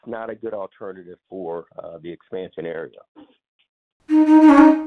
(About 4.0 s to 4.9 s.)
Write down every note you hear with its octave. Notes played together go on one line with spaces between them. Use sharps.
D#4
D#4
D#4
C#4
D#4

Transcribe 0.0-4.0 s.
not a good alternative for uh, the expansion area